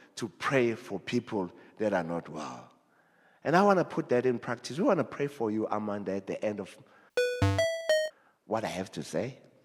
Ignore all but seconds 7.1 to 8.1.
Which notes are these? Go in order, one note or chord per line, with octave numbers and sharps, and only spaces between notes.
B4
G2
E5
D#5